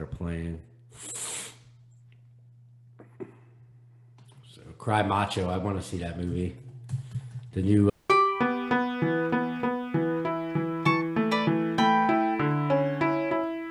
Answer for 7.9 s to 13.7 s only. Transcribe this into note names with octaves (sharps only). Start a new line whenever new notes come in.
G4 B5 D6
B3
B3
E3
B3
B3
E3
E4
E3
E3 A5 C#6
A3
B4 D5
E3
A3 G5 B5
E4
D3
C#4
E4
E4